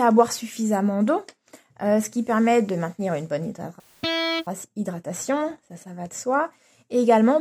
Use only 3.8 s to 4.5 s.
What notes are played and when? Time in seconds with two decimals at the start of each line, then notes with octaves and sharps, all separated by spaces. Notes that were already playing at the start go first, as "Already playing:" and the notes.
4.04 E4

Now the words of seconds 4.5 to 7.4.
hydratation, ça, ça va de soi, également